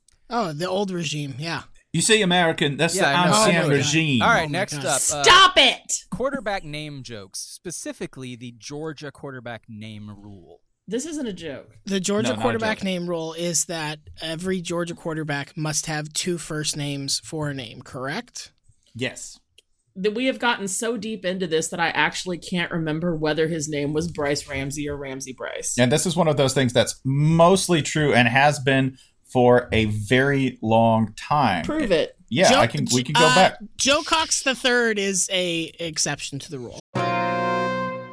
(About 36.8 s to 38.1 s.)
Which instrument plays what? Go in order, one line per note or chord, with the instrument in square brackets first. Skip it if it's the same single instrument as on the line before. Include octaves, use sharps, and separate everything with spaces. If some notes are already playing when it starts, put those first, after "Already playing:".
[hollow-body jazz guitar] B1 [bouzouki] F#3 A#3 F4 [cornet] C5